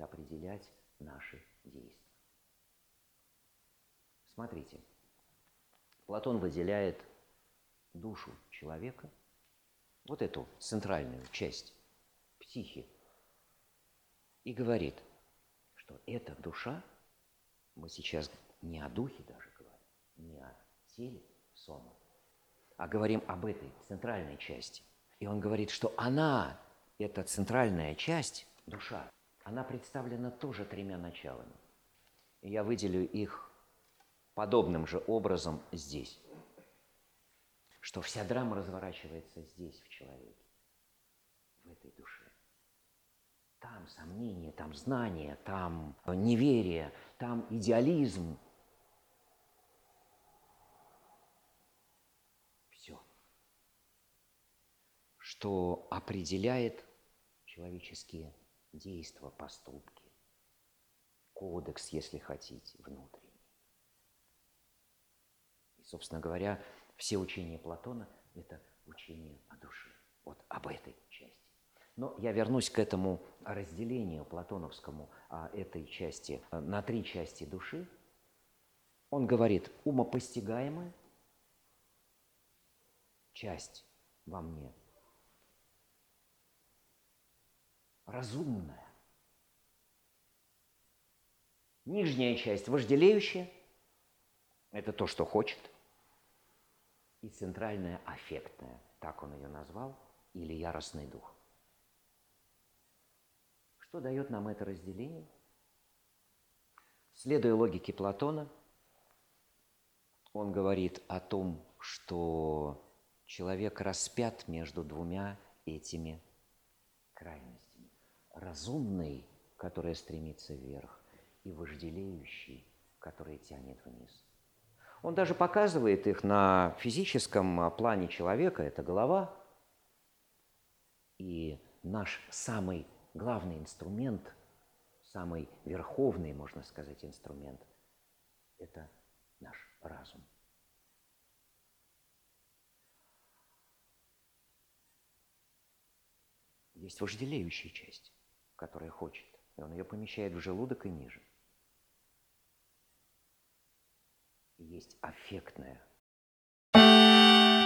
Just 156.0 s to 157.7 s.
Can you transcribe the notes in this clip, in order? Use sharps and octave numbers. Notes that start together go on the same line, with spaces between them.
A3 G4 F#5